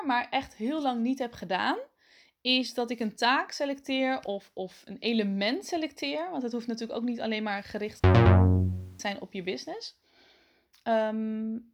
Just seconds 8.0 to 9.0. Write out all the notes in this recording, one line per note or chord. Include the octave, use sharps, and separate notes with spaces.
F#2
A#2
F#2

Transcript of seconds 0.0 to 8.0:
maar echt heel lang niet heb gedaan, is dat ik een taak selecteer of, of een element selecteer. Want het hoeft natuurlijk ook niet alleen maar gericht